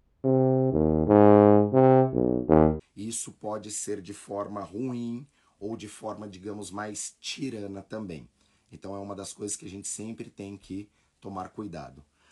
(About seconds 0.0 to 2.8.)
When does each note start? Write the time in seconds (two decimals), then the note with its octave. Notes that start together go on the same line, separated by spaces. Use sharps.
0.24 C3
0.73 D#2
1.07 G#2
1.73 C3
2.13 B1
2.48 D#2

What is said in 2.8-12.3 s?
isso pode ser de forma ruim ou de forma, digamos, mais tirana também. Então é uma das coisas que a gente sempre tem que tomar cuidado.